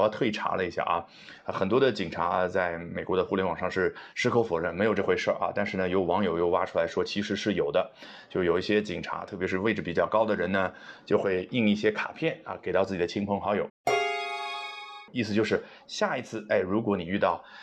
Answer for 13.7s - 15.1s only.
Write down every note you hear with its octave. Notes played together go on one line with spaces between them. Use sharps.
G4 G#4 F5 G5 G#5 C#6 D#6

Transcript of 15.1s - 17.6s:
意思就是，下一次，哎，如果你遇到